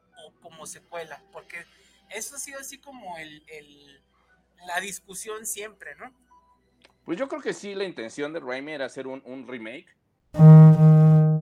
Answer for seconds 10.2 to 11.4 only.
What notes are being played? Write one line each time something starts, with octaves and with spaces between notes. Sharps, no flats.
D#3
D#3